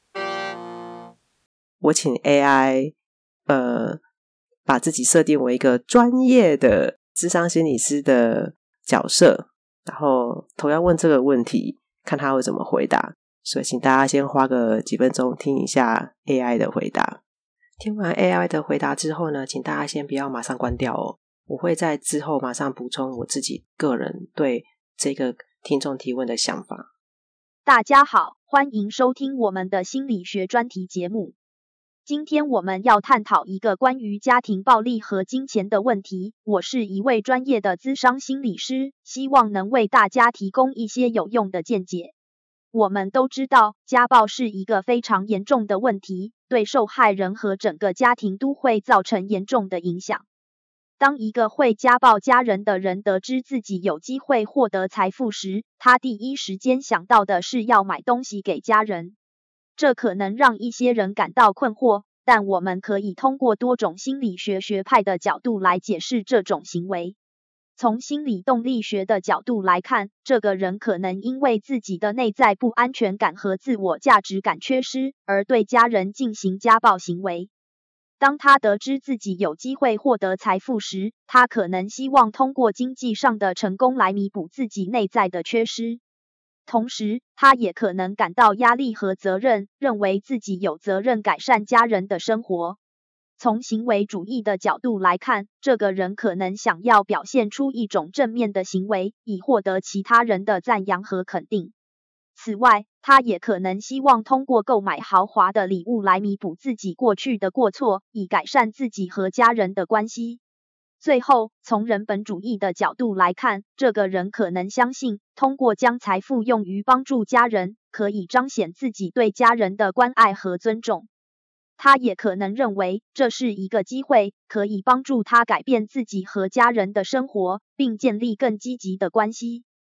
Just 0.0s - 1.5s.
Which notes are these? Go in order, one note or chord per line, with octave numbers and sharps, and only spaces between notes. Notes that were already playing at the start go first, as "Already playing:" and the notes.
A#2 F3 G3 G4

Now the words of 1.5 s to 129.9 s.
我请 AI 呃把自己设定为一个专业的智商心理师的角色，然后同样问这个问题，看他会怎么回答。所以请大家先花个几分钟听一下 AI 的回答。听完 AI 的回答之后呢，请大家先不要马上关掉哦。我会在之后马上补充我自己个人对这个听众提问的想法。大家好，欢迎收听我们的心理学专题节目。今天我们要探讨一个关于家庭暴力和金钱的问题。我是一位专业的咨商心理师，希望能为大家提供一些有用的见解。我们都知道，家暴是一个非常严重的问题，对受害人和整个家庭都会造成严重的影响。当一个会家暴家人的人得知自己有机会获得财富时，他第一时间想到的是要买东西给家人。这可能让一些人感到困惑，但我们可以通过多种心理学学派的角度来解释这种行为。从心理动力学的角度来看，这个人可能因为自己的内在不安全感和自我价值感缺失，而对家人进行家暴行为。当他得知自己有机会获得财富时，他可能希望通过经济上的成功来弥补自己内在的缺失。同时，他也可能感到压力和责任，认为自己有责任改善家人的生活。从行为主义的角度来看，这个人可能想要表现出一种正面的行为，以获得其他人的赞扬和肯定。此外，他也可能希望通过购买豪华的礼物来弥补自己过去的过错，以改善自己和家人的关系。最后，从人本主义的角度来看，这个人可能相信，通过将财富用于帮助家人，可以彰显自己对家人的关爱和尊重。他也可能认为，这是一个机会，可以帮助他改变自己和家人的生活，并建立更积极的关系。